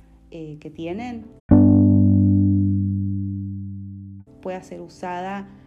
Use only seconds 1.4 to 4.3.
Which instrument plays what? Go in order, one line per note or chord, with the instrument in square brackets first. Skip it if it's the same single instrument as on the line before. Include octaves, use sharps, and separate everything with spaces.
[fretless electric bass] G2 B3 D4